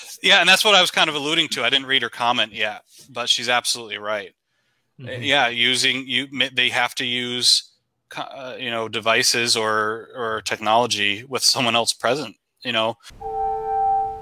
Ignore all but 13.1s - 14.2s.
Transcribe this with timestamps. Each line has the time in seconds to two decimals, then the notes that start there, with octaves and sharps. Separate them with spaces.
13.22 A4 G5